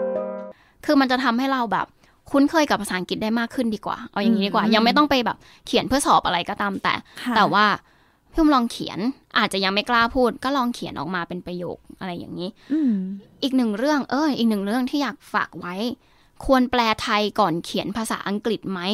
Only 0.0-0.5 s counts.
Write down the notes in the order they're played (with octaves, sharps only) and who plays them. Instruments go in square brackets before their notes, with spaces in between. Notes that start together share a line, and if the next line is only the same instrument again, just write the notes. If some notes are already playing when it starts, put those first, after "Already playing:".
Already playing: [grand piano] G3 A#3 [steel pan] C5
[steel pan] D#5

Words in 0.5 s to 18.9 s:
คือมันจะทำให้เราแบบคุ้นเคยกับภาษาอังกฤษได้มากขึ้นดีกว่า เอาอย่างนี้ดีกว่า ยังไม่ต้องไปแบบเขียนเพื่อสอบอะไรก็ตามแต่แต่ว่าพี่อุ้มลองเขียนอาจจะยังไม่กล้าพูด ก็ลองเขียนออกมาเป็นประโยคอะไรอย่างนี้อีกหนึ่งเรื่อง เอออีกหนึ่งเรื่องที่อยากฝากไว้ควรแปลไทยก่อนเขียนภาษาอังกฤษไหม